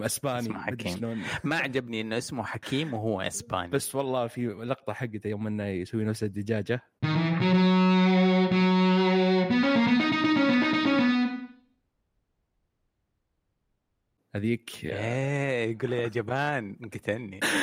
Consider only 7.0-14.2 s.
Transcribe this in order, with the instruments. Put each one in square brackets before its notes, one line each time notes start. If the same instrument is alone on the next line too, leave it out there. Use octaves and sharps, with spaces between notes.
[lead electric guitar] D#3
E3
F#3
F#3
F#3
B3
C#4
A#3
B3
D#4
D#4
D#4
C#4
B3
D#4
D#4
C#4
B3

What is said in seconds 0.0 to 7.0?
أسباني اسمه حكيم. شلون. ما عجبني إنه اسمه حكيم وهو أسباني. بس والله في لقطة حقته يوم إنه يسوي نفس الدجاجة.